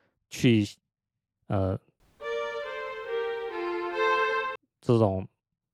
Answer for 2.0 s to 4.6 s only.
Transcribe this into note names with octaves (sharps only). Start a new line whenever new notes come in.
A#4 D5
A4 C5
G4 A#4
F4 A4
A4 C5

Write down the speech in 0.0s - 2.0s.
去呃